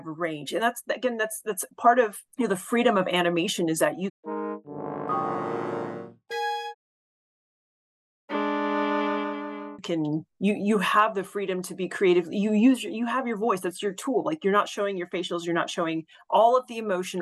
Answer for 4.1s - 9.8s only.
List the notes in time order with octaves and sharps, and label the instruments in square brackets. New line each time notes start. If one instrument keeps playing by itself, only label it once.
[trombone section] G#3 D#4 A#4
G#1 F#2 D3
[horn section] A#2 F#3 [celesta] G5 C#6 D#6
[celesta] A#4 B6 [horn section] G#5
[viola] G#3 D4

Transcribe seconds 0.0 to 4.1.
range and that's again that's that's part of you know the freedom of animation is that you